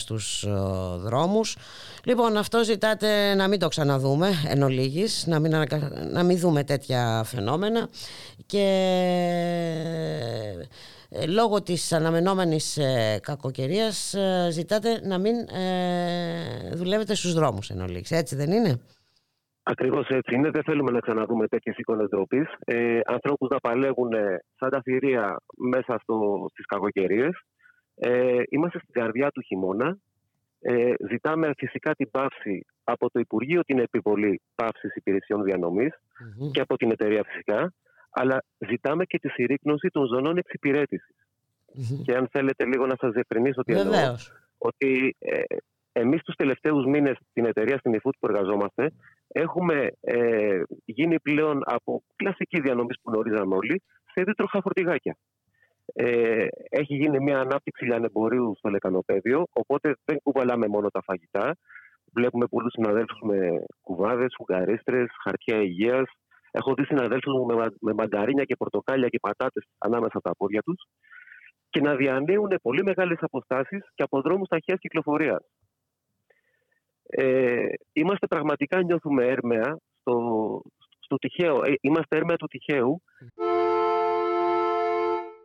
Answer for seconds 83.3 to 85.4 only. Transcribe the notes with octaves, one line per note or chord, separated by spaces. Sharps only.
F4 A4